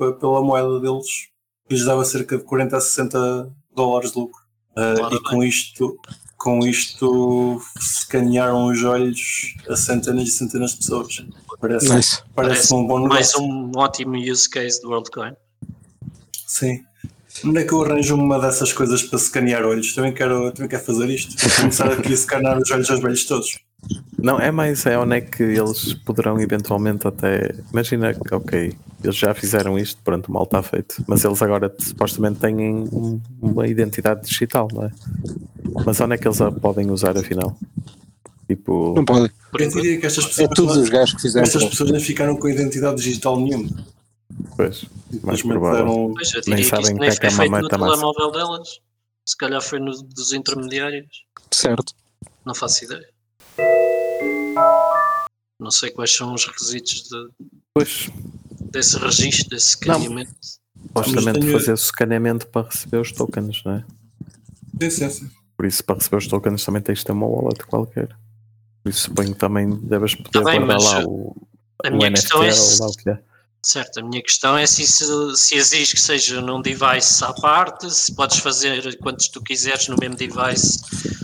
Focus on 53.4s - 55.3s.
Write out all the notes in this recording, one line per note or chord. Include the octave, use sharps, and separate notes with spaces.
F#4 A#4 B4 E5 B6 E7
D4 G#4 C7
D#5 E5 G#5 B5 E6
D6 A6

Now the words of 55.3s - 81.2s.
Não sei quais são os requisitos de- Pois, desse registro, desse escaneamento. supostamente tenho- fazer o escaneamento para receber os tokens, não é? Sim, sim, sim. Por isso, para receber os tokens também tens de ter uma wallet qualquer. Por isso, suponho que também deves poder Tá bem, guardar mas lá o, A o minha NFT questão é ou se, lá o que é. Certo, a minha questão é se, isso- se exige que seja num device à parte, se podes fazer quantos tu quiseres no mesmo device